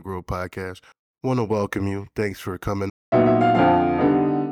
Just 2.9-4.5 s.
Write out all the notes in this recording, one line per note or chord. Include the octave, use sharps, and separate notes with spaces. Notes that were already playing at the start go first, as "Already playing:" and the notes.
A#2 F#3 B3 D#4 E5
E5
F5
F2 D3 F3 F5
D3 G3 B3 D#4